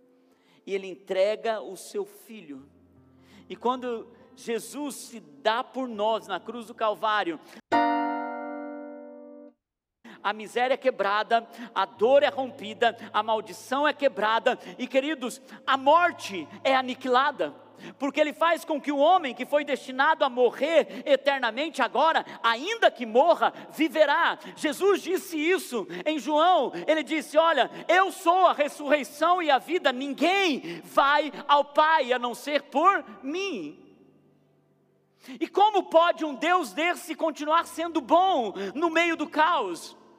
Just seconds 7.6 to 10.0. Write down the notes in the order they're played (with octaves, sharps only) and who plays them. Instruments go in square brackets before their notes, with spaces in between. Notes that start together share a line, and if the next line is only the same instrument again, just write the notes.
[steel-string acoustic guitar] B3 D4 F5 F#5 A#5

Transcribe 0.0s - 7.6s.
E ele entrega o seu filho. E quando Jesus se dá por nós na cruz do Calvário.